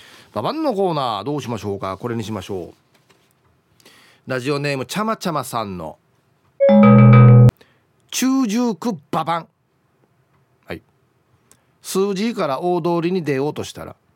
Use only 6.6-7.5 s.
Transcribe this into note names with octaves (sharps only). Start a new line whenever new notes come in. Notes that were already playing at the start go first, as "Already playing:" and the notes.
Already playing: C#5
G#3
B2
B2
B2
B2